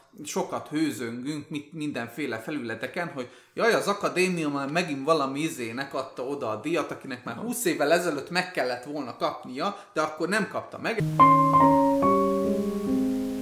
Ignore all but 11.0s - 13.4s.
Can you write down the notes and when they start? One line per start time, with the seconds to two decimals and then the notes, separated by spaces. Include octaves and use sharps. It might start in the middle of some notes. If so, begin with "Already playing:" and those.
Already playing: D#3
11.19 C#4 C6
11.53 C6
11.60 C#4 A#5
12.02 G3 C#6
12.44 G#3
12.86 C4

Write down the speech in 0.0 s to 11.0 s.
sokat hőzöngünk mindenféle felületeken, hogy jaj, az akadémia már megint valami izének adta oda a díjat, akinek már 20 évvel ezelőtt meg kellett volna kapnia, de akkor nem kapta meg,